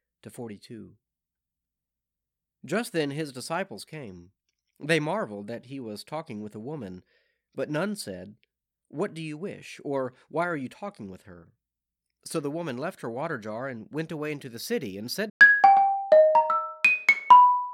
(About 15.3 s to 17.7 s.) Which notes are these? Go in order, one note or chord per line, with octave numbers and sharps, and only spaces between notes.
G#6
G5
G5
D#5
A#5
E6
D#7
C#7
B5